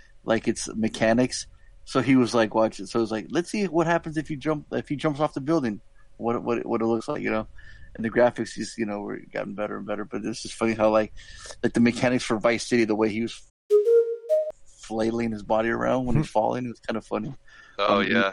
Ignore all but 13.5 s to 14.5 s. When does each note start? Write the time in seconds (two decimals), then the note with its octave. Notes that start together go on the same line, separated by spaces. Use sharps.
13.70 G#4
13.85 A#4
14.30 D#5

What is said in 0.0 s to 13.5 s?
like its mechanics. So he was like watching. So it was like, let's see what happens if you jump if he jumps off the building. What what what it looks like, you know. And the graphics, is you know, were gotten better and better. But it's just funny how like like the mechanics for Vice City, the way he was